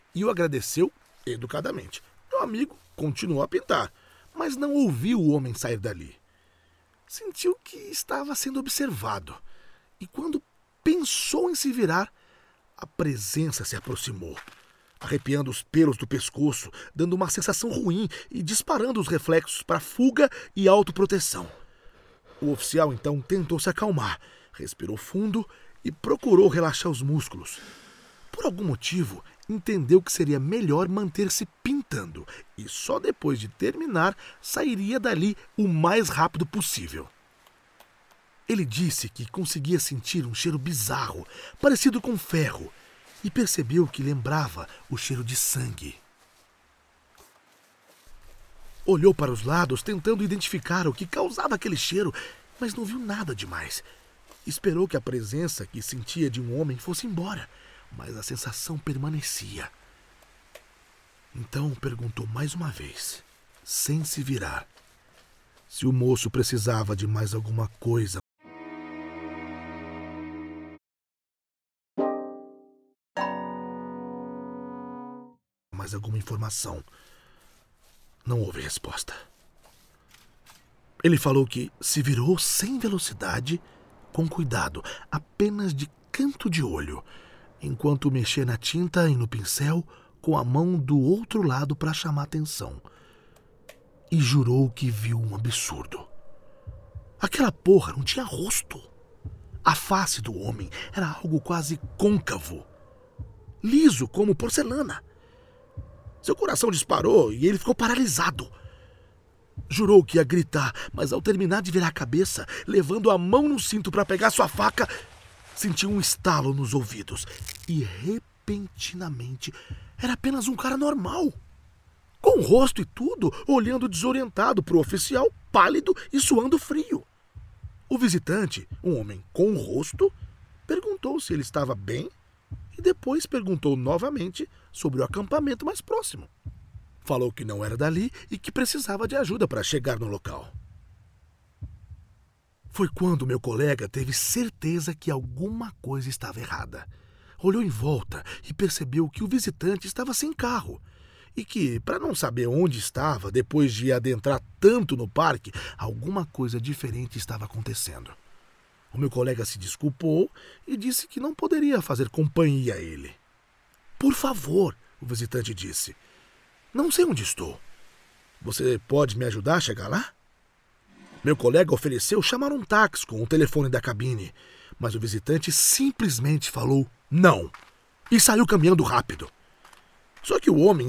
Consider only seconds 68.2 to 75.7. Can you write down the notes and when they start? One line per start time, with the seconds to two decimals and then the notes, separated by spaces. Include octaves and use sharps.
68.40 E2 D#4
71.98 C4 D4 G4 A4 C5 D#5
73.17 F#2 C#3 B3 D5 G5 A#5 B5